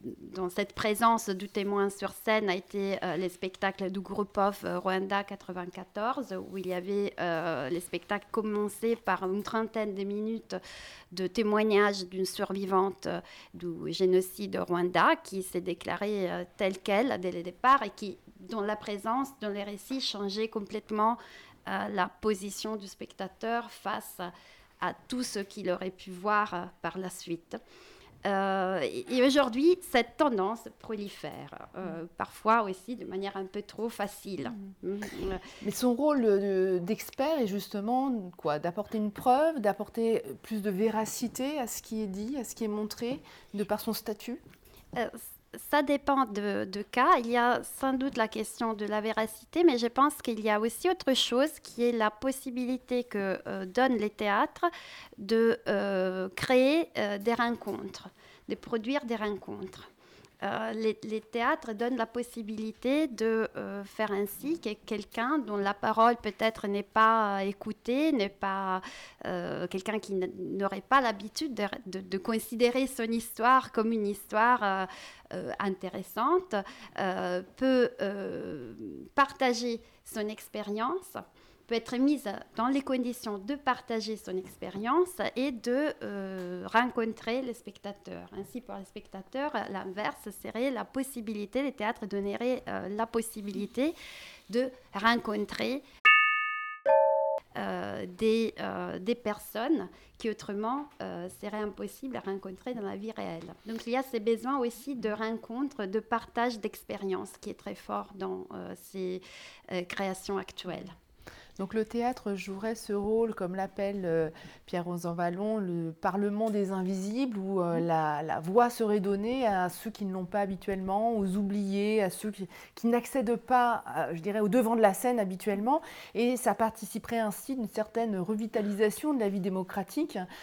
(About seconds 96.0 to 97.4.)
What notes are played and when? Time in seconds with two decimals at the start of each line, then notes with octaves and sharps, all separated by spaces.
96.05 D#6 A6 C#7 E7 F7
96.86 C#5 D#5 A5